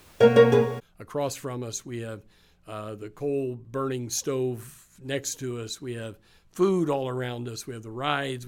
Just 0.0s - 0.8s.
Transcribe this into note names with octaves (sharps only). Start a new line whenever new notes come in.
B2 A#3 A#4 C#5
A#4 C#5
G#4 B4